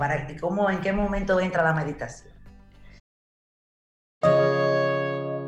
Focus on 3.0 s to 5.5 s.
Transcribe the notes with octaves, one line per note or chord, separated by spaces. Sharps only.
C#3 F3 C#5 D#5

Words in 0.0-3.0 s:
para cómo, en qué momento entra la meditación.